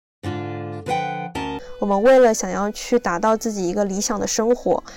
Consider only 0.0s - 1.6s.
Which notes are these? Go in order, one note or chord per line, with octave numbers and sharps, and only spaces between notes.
G#2 D3 D4 F4
D3 F3 B4 D5 F#5 G5
D2 C#4 A#4 D#5 A5